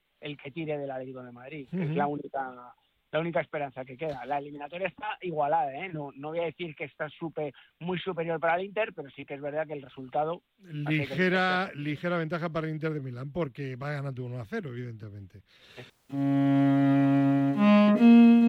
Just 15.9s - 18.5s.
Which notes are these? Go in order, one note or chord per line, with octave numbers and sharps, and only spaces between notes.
C#3
G#3
A#3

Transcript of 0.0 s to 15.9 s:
el que tire del Atlético de Madrid, que es la única la única esperanza que queda. La eliminatoria está igualada, ¿eh? no, no voy a decir que está super, muy superior para el Inter, pero sí que es verdad que el resultado... Ligera, ligera ventaja para el Inter de Milán, porque va ganando 1 a 0, evidentemente.